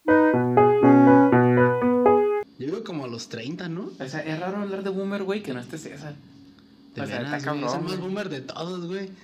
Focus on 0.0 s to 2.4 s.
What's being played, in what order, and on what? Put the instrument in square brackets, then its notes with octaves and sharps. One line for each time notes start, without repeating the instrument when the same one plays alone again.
[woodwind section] D#4 [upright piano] B4
[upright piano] B2
G#4
[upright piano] B2 [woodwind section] C#4
[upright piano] B4
B2
B4
B3
G#4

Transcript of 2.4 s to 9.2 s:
Yo digo como a los 30, ¿no? O sea, es raro hablar de boomer, güey, que no esté César. De O sea, veras, está güey, es el cabrón, más boomer de todos, güey.